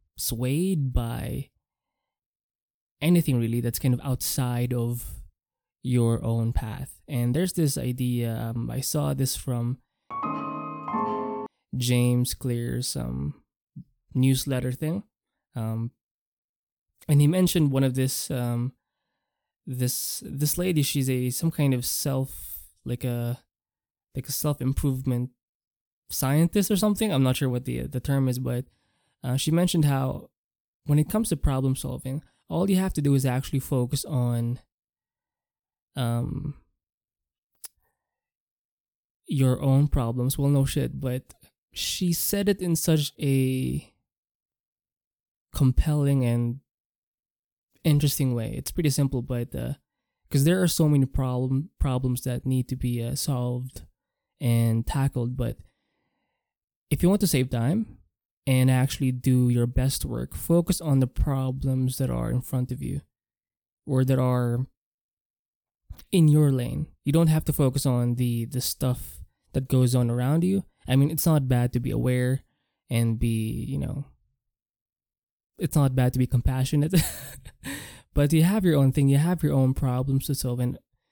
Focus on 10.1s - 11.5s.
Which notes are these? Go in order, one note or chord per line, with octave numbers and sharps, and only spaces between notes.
C#6
D#3 A3 C#4 C6 D#6
C6
A2 G#3 C4 A5 C#6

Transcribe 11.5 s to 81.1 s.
James Clear's um, newsletter thing. Um, and he mentioned one of this um, this this lady. She's a some kind of self like a like a self improvement scientist or something. I'm not sure what the the term is, but uh, she mentioned how when it comes to problem solving, all you have to do is actually focus on um your own problems. Well, no shit, but she said it in such a compelling and interesting way. It's pretty simple, but uh, because there are so many problem problems that need to be uh, solved and tackled. But if you want to save time and actually do your best work, focus on the problems that are in front of you or that are in your lane. You don't have to focus on the the stuff that goes on around you. I mean, it's not bad to be aware and be, you know, it's not bad to be compassionate. but you have your own thing, you have your own problems to solve and